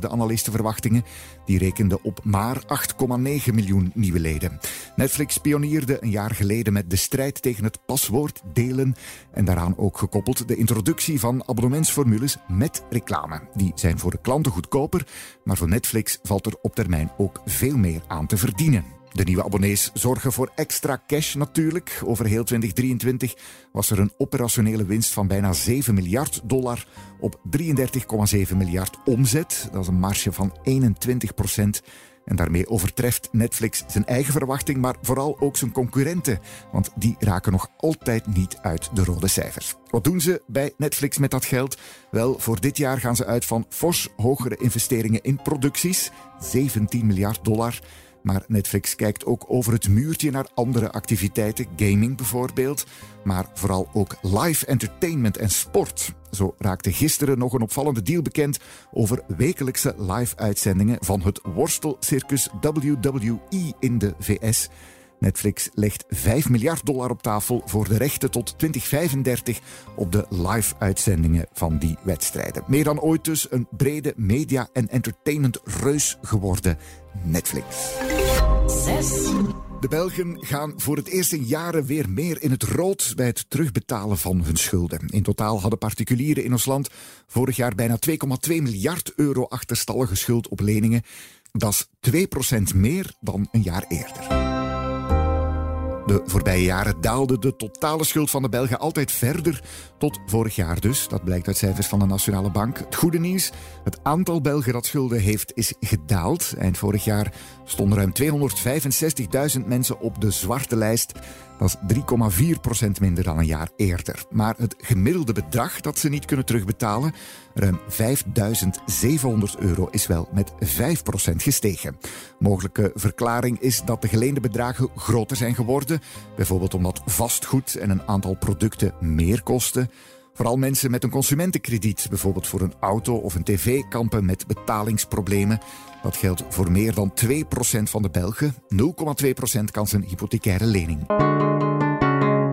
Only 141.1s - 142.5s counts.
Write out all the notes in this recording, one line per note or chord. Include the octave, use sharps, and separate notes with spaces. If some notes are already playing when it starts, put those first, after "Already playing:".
Already playing: G#3 D4
D3 F#4
G#3
G#3
D4
C#3 F#4
G#3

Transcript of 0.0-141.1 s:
de analistenverwachtingen. Die rekende op maar 8,9 miljoen nieuwe leden. Netflix pionierde een jaar geleden met de strijd tegen het paswoord delen en daaraan ook gekoppeld de introductie van abonnementsformules met reclame. Die zijn voor de klanten goedkoper, maar voor Netflix valt er op termijn ook veel meer aan te verdienen. De nieuwe abonnees zorgen voor extra cash natuurlijk. Over heel 2023 was er een operationele winst van bijna 7 miljard dollar op 33,7 miljard omzet. Dat is een marge van 21 procent. En daarmee overtreft Netflix zijn eigen verwachting, maar vooral ook zijn concurrenten. Want die raken nog altijd niet uit de rode cijfers. Wat doen ze bij Netflix met dat geld? Wel, voor dit jaar gaan ze uit van fors hogere investeringen in producties. 17 miljard dollar. Maar Netflix kijkt ook over het muurtje naar andere activiteiten, gaming bijvoorbeeld, maar vooral ook live entertainment en sport. Zo raakte gisteren nog een opvallende deal bekend over wekelijkse live-uitzendingen van het worstelcircus WWE in de VS. Netflix legt 5 miljard dollar op tafel voor de rechten tot 2035 op de live-uitzendingen van die wedstrijden. Meer dan ooit dus een brede media- en entertainment-reus geworden Netflix. 6. De Belgen gaan voor het eerst in jaren weer meer in het rood bij het terugbetalen van hun schulden. In totaal hadden particulieren in ons land vorig jaar bijna 2,2 miljard euro achterstallige schuld op leningen. Dat is 2% meer dan een jaar eerder. De voorbije jaren daalde de totale schuld van de Belgen altijd verder, tot vorig jaar dus. Dat blijkt uit cijfers van de Nationale Bank. Het goede nieuws, het aantal Belgen dat schulden heeft, is gedaald. Eind vorig jaar stonden ruim 265.000 mensen op de zwarte lijst. Dat is 3,4% minder dan een jaar eerder. Maar het gemiddelde bedrag dat ze niet kunnen terugbetalen, ruim 5.700 euro, is wel met 5% gestegen. Mogelijke verklaring is dat de geleende bedragen groter zijn geworden. Bijvoorbeeld omdat vastgoed en een aantal producten meer kosten. Vooral mensen met een consumentenkrediet, bijvoorbeeld voor een auto of een tv, kampen met betalingsproblemen. Dat geldt voor meer dan 2% van de Belgen. 0,2% kan zijn hypothecaire lening